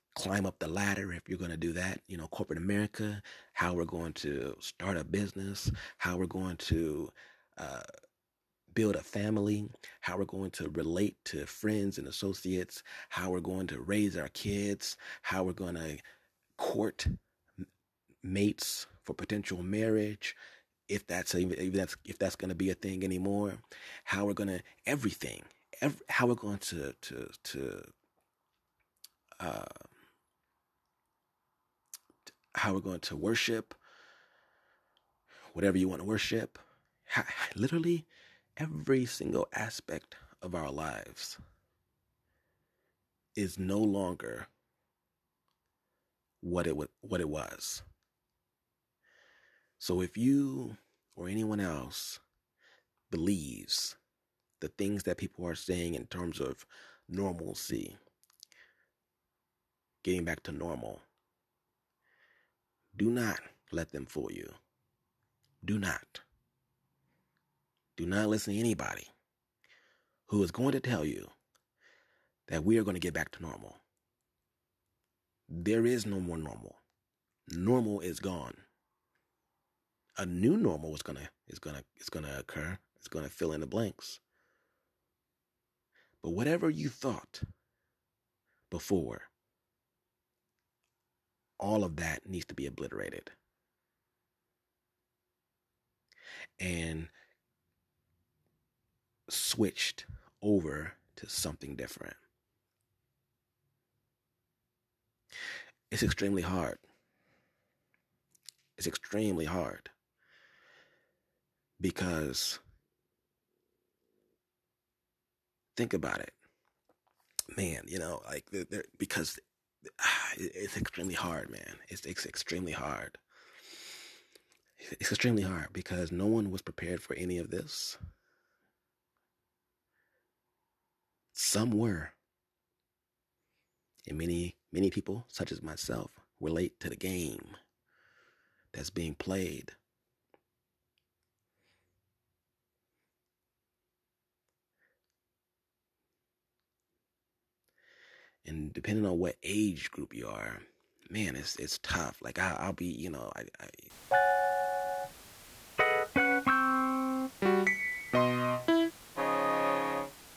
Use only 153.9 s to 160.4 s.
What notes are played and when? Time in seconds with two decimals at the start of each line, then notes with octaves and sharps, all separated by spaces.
154.11 C#5 F#5 G#5 F#6 A6
155.79 G#4 A4 B4 D#5 F#5
156.16 C#4 B4 F#5 F#6
156.47 C4 C#6 E6 G6
157.42 G3 F#4
157.67 B6 C#7
158.13 B2 D#5 C6
158.68 E4
159.17 C#3 F3 D#4 C#5 D#5